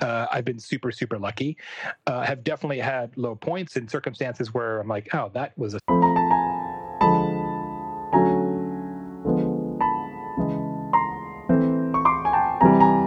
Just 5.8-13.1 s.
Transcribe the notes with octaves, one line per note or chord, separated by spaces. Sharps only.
F3 A3 C4 B5
A#5
A5
G#5 A#5
D3 F3 G#3 A5 B5
D3 F#3 A3 C#4 G#5 A#5
D3 F3 G#3 B3
A5 B5
C#3 E3 G#3
A#5 C6
E3 A3 C4
C#6
C6 D6
G#5
G5 A5
C3 E3 G3 G#5 A#5
G#5 A#5